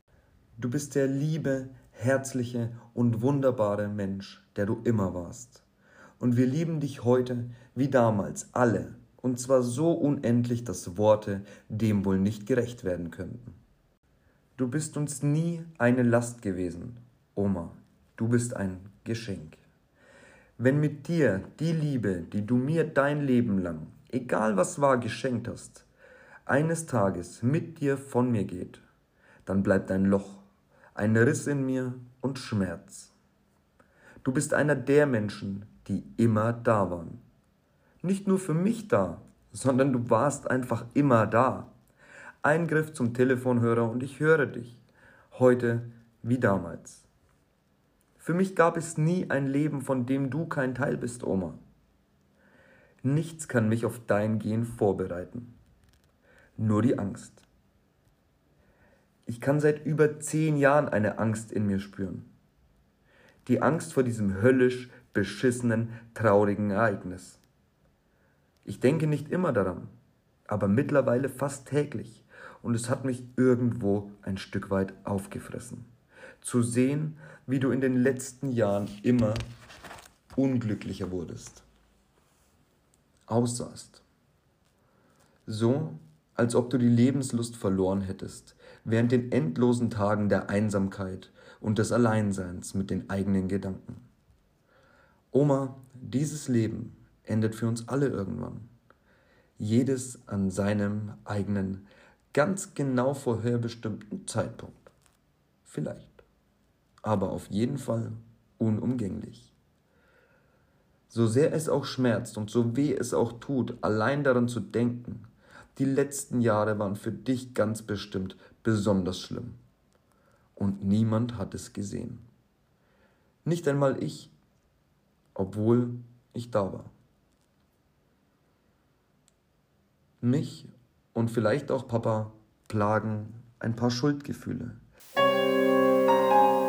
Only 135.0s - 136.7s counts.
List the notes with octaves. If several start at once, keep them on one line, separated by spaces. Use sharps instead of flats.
C3 G3 C4 G4 C5 C#5
A#5
G#5